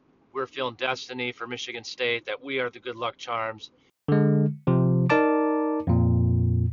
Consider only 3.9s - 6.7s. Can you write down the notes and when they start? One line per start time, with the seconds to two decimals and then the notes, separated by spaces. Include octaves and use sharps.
4.08 D3 G#3
4.67 C3 F3
5.10 D#4 A#4 D5 A5 D6
5.87 F2 A#2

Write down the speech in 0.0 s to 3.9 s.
We're feeling destiny for Michigan State that we are the good luck charms.